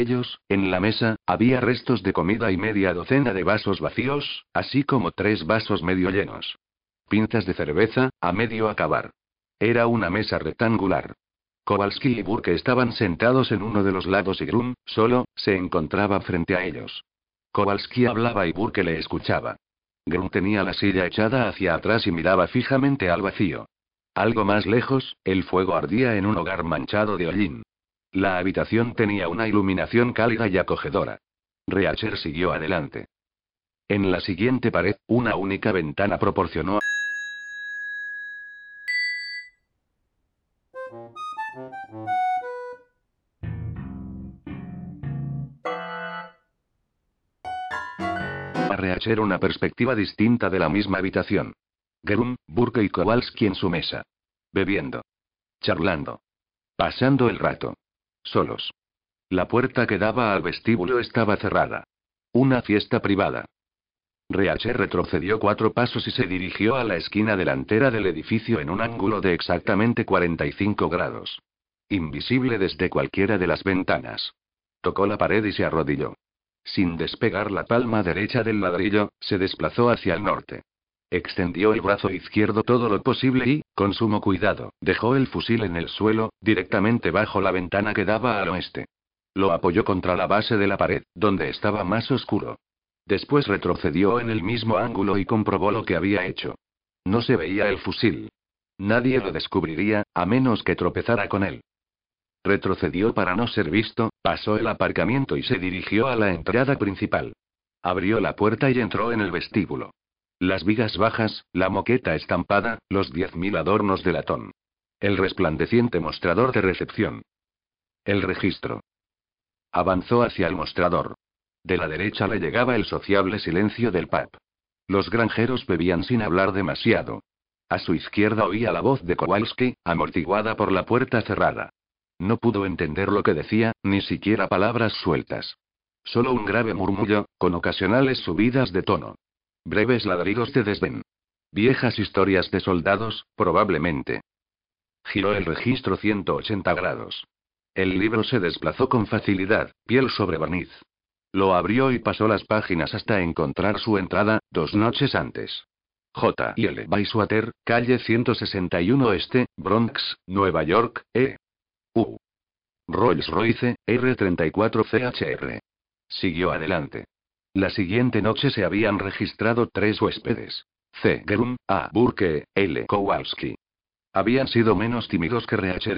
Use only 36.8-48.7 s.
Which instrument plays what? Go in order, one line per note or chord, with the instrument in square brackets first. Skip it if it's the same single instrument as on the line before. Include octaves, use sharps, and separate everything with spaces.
[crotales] G#6
B6
[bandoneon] C5
A#2
D#6
A5
C3
G5
A2
F#5
B4
[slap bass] A1 E2 A#2 D#3
F1 C2
F1 D2 G3 D4
C2 C#3 E3 A#3
[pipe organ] F3 E5 F#6 [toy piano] B4 F#5 D6
[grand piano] F#5
B5 C6 F6 G#6 A6
F#2 E4 F5 C#6 B6
F#1 F#6
D#3 F3 B3 C4 F#4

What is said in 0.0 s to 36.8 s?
ellos, en la mesa, había restos de comida y media docena de vasos vacíos, así como tres vasos medio llenos. Pinzas de cerveza, a medio acabar. Era una mesa rectangular. Kowalski y Burke estaban sentados en uno de los lados y Grum, solo, se encontraba frente a ellos. Kowalski hablaba y Burke le escuchaba. Grum tenía la silla echada hacia atrás y miraba fijamente al vacío. Algo más lejos, el fuego ardía en un hogar manchado de hollín. La habitación tenía una iluminación cálida y acogedora. Reacher siguió adelante. En la siguiente pared, una única ventana proporcionó